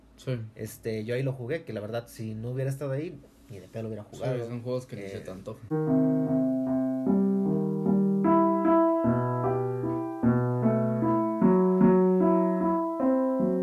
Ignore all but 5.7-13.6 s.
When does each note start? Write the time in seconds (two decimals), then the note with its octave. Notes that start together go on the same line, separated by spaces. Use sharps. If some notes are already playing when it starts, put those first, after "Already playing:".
Already playing: D#3
5.87 C3
6.27 C3
6.66 C3
7.06 G3
7.45 D#3
7.86 G3
8.24 E4
8.65 E4
9.04 B2
9.44 G4
9.83 E4
10.23 B2
10.62 A3
11.02 E4
11.42 F#3
11.81 F#3
12.20 E4
12.61 E4
13.00 C4
13.40 F#3